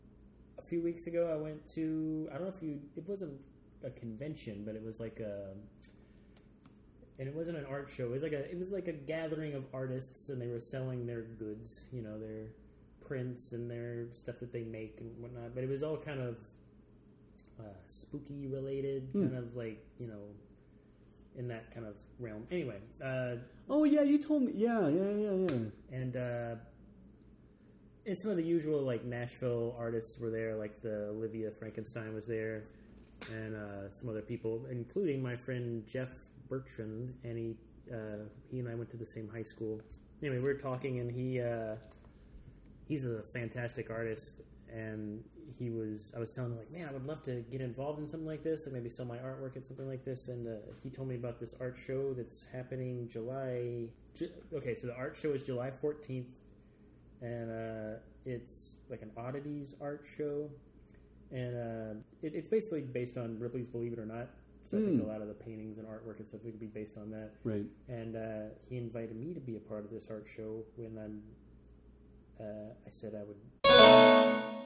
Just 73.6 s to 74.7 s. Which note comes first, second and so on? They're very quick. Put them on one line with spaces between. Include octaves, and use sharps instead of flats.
C#5 B3 B4 A3 D#4